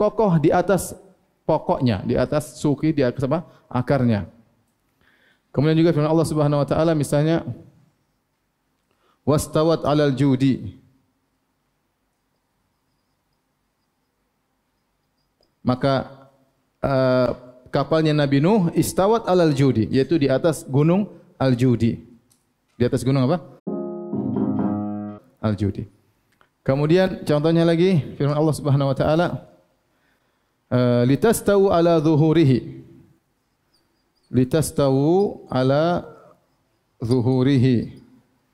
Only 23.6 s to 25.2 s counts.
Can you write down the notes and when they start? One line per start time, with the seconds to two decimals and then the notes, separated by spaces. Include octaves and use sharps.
23.67 F3 G#3
24.13 G#2 C3
24.26 A#2
24.36 G#2 C3
24.59 G#2